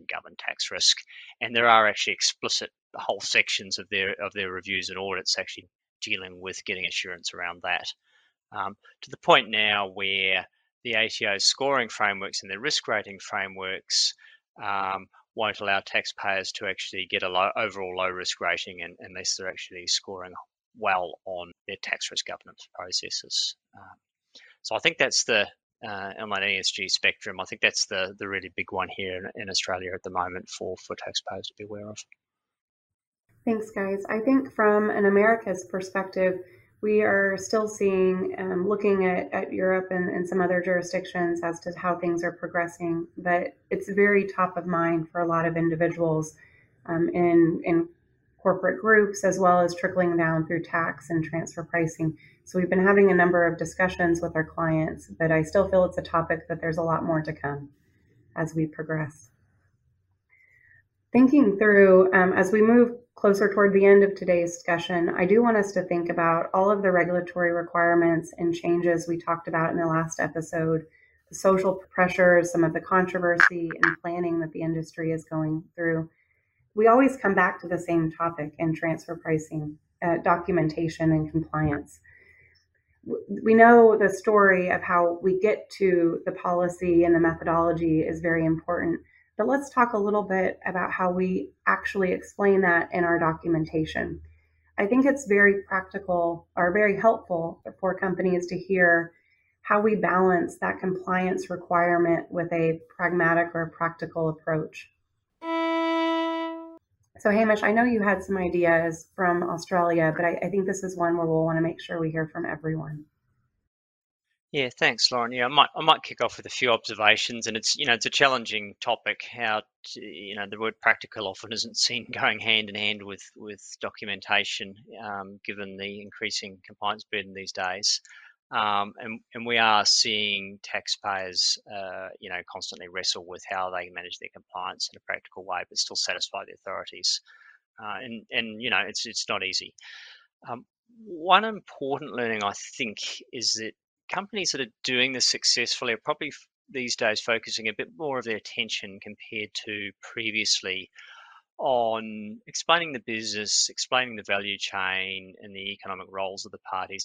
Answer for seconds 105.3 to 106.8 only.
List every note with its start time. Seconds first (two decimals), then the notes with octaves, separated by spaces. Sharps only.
105.45 E4